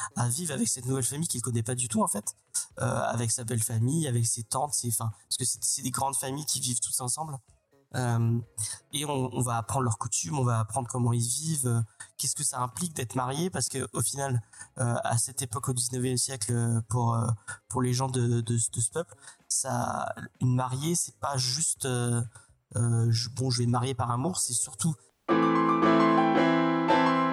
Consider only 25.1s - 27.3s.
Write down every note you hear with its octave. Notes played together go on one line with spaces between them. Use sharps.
E3 A3 C4 E4 D6
D6
C6
D6
E3 A3 C4 E4 D6
C6
G5
E3 C4 E4
E3 C4 E4 A5
C6